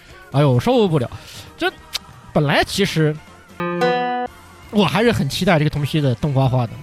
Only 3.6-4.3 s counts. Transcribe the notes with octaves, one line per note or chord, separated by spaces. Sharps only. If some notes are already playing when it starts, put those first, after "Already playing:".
Already playing: F3
B3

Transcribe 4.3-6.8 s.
我还是很期待这个东西的动画化的。